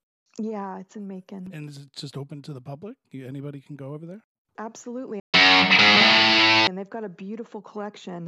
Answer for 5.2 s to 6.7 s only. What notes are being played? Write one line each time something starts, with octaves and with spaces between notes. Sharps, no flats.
F#2
G#2
G#2
A2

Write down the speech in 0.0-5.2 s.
Yeah, it's in Macon. And is it just open to the public? Anybody can go over there? Absolutely.